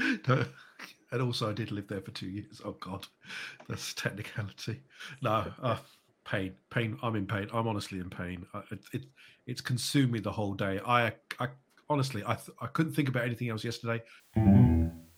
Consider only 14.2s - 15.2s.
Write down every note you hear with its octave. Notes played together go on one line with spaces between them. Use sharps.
A2
G2
B2
E2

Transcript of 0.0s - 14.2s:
no, and also I did live there for two years. Oh God, that's technicality. No, uh, pain, pain. I'm in pain. I'm honestly in pain. I, it, it it's consumed me the whole day. I, I honestly, I, th- I couldn't think about anything else yesterday,